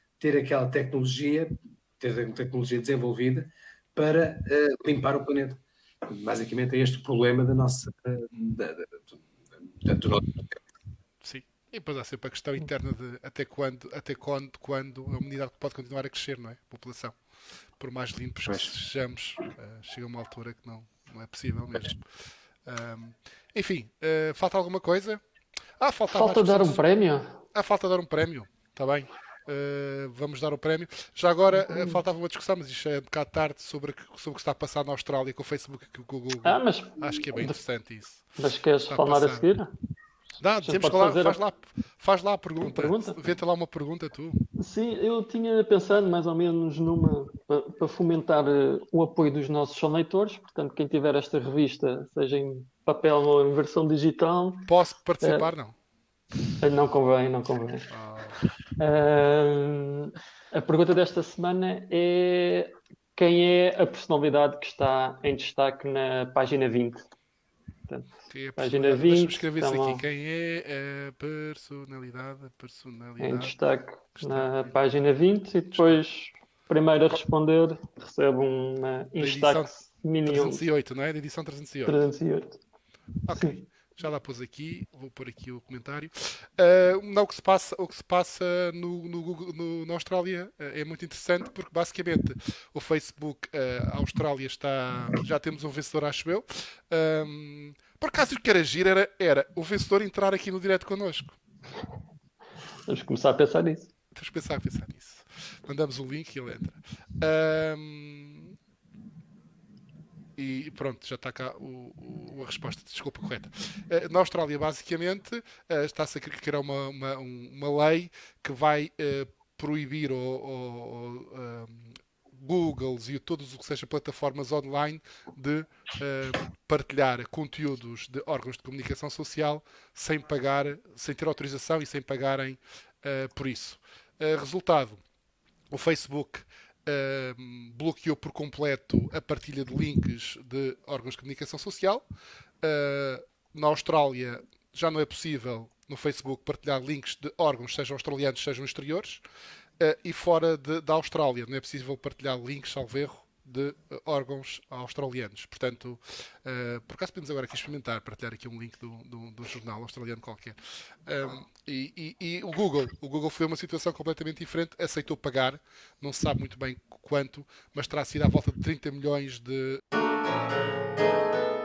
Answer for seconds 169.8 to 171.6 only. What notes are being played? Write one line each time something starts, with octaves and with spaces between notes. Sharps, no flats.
A3 A#3 D4 F#4
A#2 F3 C#4 E4 A#4
A2 C#3 F3 F#5 A#5
A3 B3 D#4 G#4 D#5
B3 A4